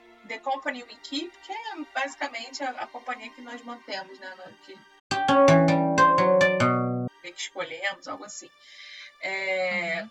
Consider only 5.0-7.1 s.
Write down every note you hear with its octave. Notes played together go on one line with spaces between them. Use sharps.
G4
C#4
E3
G3
C5
F#3
D5
B2